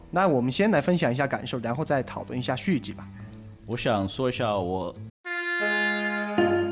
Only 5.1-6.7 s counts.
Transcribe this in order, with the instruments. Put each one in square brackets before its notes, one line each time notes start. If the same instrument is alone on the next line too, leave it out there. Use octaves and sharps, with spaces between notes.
[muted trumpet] F4
[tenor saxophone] G#3
[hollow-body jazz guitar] G2 F4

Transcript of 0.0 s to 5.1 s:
那我们先来分享一下感受，然后再讨论一下续集吧。我想说一下我